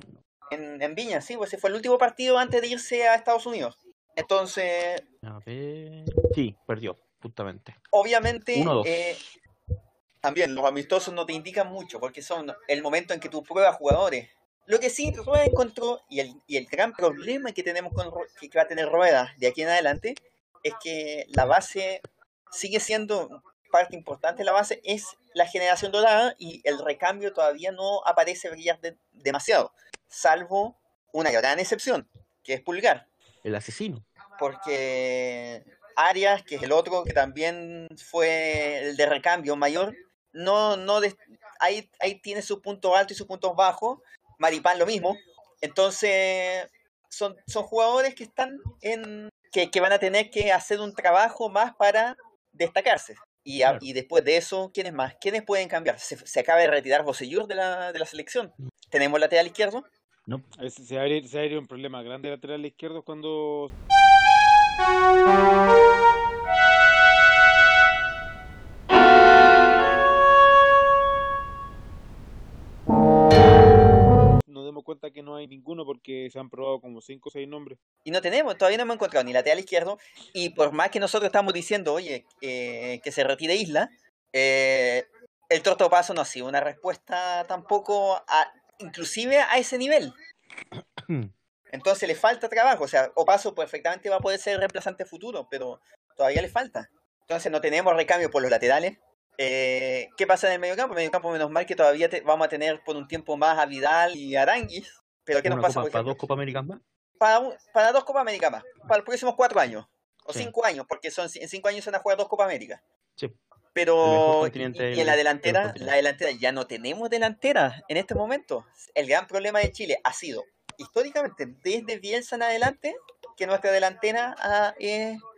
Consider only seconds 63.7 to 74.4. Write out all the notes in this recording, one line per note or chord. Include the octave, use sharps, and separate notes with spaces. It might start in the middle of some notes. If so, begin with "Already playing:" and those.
G5
G#5
F#4
G3
A#4
E5 F#5
B3 F4 F#4 A4
C#5
D#3 A3 C#4
G#1 F#2 G3 A3 A4 A#4 F#5
G#1 F#2 C#3 B3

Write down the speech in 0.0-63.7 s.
que- En, en Viña, sí, pues ese fue el último partido antes de irse a Estados Unidos. Entonces, A ver. Sí, perdió, justamente. obviamente, 1-2. eh, también los amistosos no te indican mucho porque son el momento en que tú pruebas jugadores. Lo que sí Rueda encontró, y el, y el gran problema que tenemos con que va a tener Rueda de aquí en adelante, es que la base sigue siendo parte importante de la base, es la generación dorada y el recambio todavía no aparece brillar de- demasiado, salvo una gran excepción, que es Pulgar El asesino. Porque Arias, que es el otro que también fue el de recambio mayor, no, no des- ahí, ahí tiene sus puntos altos y sus puntos bajos. Maripán lo mismo. Entonces, son, son jugadores que están en. Que, que van a tener que hacer un trabajo más para destacarse. Y, a- Claro. y después de eso, ¿quiénes más? ¿Quiénes pueden cambiar? Se, se acaba de retirar Bosellur de la, de la selección. Tenemos lateral izquierdo. No, Se va, a abrir, se va a abrir un problema grande lateral izquierdo cuando